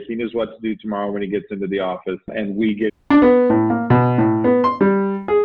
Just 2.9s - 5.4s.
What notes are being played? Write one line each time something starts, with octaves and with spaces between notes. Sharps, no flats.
D4
B3
A2
A#3
B2
A2
B3
C6
G3
G#4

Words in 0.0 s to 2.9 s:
He knows what to do tomorrow when he gets into the office, and we get